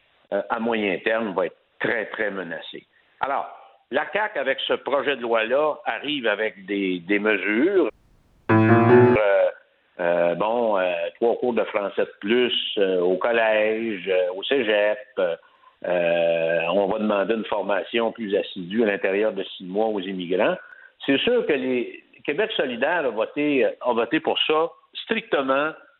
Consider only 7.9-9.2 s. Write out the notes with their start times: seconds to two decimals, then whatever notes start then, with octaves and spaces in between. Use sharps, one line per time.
8.49 A2
8.68 A#2
8.89 B2